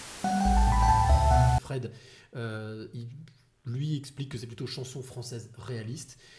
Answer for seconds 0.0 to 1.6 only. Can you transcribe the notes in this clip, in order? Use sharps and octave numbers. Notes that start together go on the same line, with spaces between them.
G3 F#5
A1 G5
A5
A2 B5
G5
C#2 A5
C#2 E5
B2 F#5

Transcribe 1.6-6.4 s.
Fred, euh, il- lui explique que c'est plutôt chanson française réaliste.